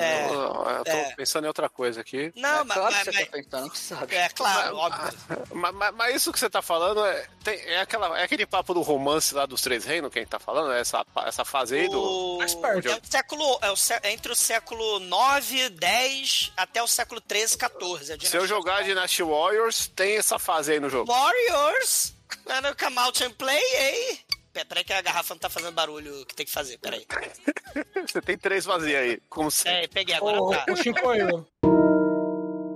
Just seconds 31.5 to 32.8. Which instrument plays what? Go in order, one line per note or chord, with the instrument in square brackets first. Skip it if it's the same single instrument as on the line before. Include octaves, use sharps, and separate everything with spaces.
[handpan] D#3 F#3 D#4 E4 A#4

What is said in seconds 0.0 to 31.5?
É. Eu, eu tô É. pensando em outra coisa aqui. Não, É mas, claro mas- que você tá pensando, a gente sabe. é claro, óbvio. Mas, mas- mas isso que você tá falando é, tem- é, aquela, é aquele papo do romance lá dos Três Reinos, quem tá falando? Essa, essa fase aí do. O... Faz parte. É, o século, é, o sé- é entre o século 9, 10 até o século 13, 14. A Se eu jogar Dynasty Warriors, tem essa fase aí no jogo. Warriors, gonna come out and play, ei? Pera, Peraí que a garrafa não tá fazendo barulho que tem que fazer, peraí. Você tem três vazias aí. Como se... É, peguei agora, O, tá. o Shinkoi,